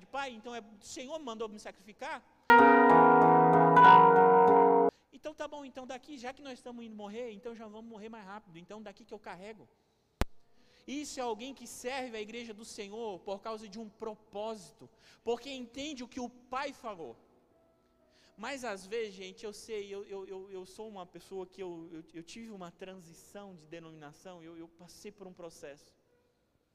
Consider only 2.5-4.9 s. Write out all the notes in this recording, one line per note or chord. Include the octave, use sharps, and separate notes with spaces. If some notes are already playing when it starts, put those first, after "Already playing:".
Already playing: B3 A#4
C#3
E3
E3
C#3
B4
F#3 A#4
F#3
C#3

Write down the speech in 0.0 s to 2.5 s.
Pai, então é, o Senhor mandou me sacrificar?